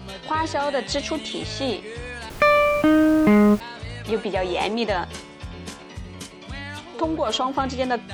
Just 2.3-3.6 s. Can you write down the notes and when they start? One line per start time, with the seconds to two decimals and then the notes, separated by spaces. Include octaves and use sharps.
2.42 D5
2.84 D#4
3.27 G#3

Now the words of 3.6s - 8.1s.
有比较严密的。通过双方之间的